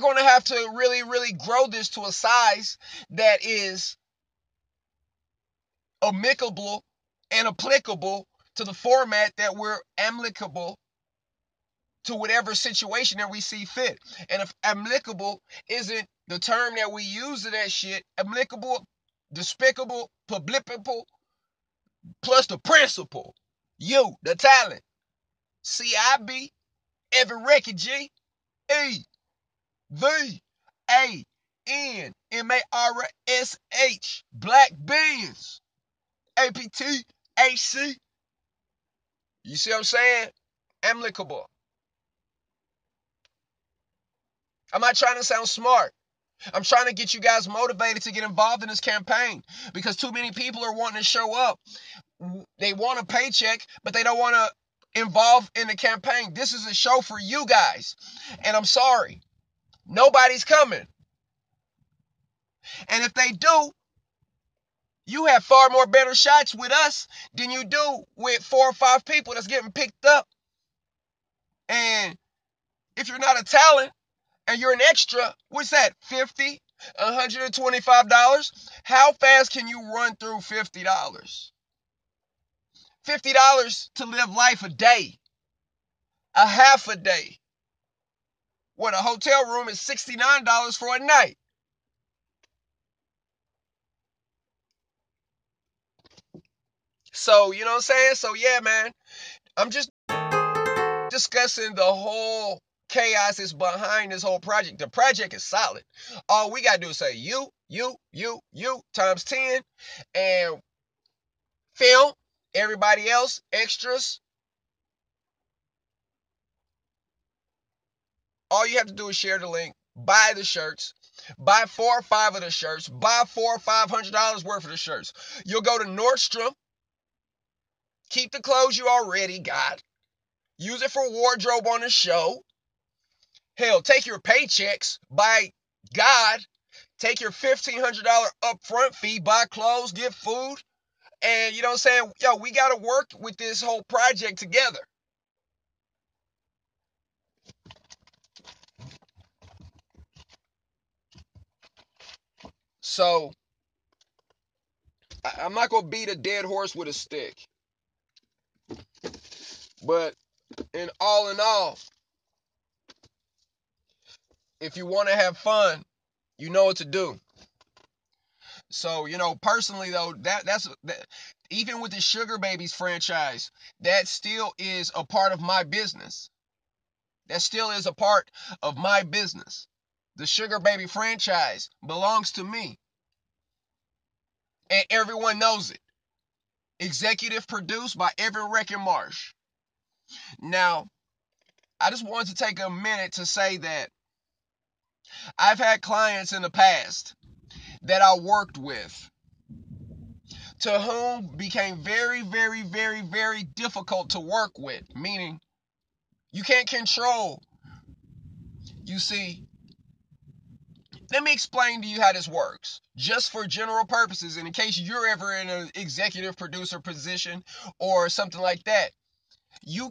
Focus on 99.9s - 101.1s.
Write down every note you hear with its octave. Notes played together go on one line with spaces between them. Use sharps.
D#3 A3 A4 C#5
G#4 C5
A4
C5
F#4 A4